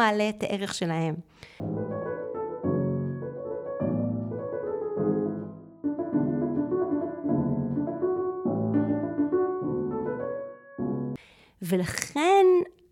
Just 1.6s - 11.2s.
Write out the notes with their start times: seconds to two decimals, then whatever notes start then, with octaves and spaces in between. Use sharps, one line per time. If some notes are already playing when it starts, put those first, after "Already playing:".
Already playing: A1 G#2 E3
1.77 B4
1.91 C#5
2.02 C#5
2.06 B4
2.20 A4
2.34 A4
2.49 B4
2.63 F#1 F#2 C#3 E3 C#5
3.22 B4
3.37 C#5
3.45 A4
3.51 B4
3.66 C#5
3.80 B1 A2 E3 D5
4.00 D5
4.31 B4
4.39 C#5
4.52 B4
4.63 G#4
4.67 A4
4.81 G#4
4.96 G#1 G#2 E3 G#4
5.11 G#4
5.25 E4
5.84 D4
5.99 E4
6.12 E1 E2 D3 D4
6.27 E4
6.42 E4
6.56 D4
6.71 F#4
6.81 E4
6.91 D4
7.01 E4
7.24 D4
7.28 F#1 E2 D3 E4
7.76 D4
7.87 E4
8.02 F#4
8.16 F#4
8.45 A1 A2 E3
8.74 D4
8.88 D4
9.03 E4
9.18 D4
9.32 F#4
9.61 E1 D2 D3
9.91 A4
10.06 B4
10.20 C#5
10.78 C#2 B2